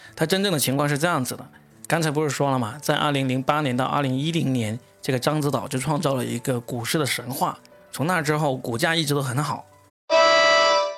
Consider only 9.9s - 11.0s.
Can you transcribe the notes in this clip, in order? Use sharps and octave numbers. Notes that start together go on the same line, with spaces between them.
D5 E5 B5